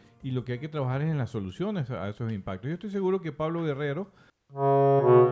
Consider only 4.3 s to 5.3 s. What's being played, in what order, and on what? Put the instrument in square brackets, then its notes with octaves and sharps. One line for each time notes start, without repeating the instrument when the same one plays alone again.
[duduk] C#3
B2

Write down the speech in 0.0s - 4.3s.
y lo que hay que trabajar es en las soluciones a esos impactos. Yo estoy seguro que Pablo Guerrero,